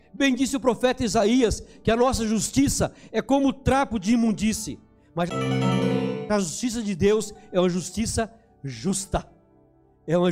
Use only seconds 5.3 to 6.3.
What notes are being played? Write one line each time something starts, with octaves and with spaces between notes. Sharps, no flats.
C2 E5
D5
C2
F#5
F#3 E5
D5
C2
B4
D3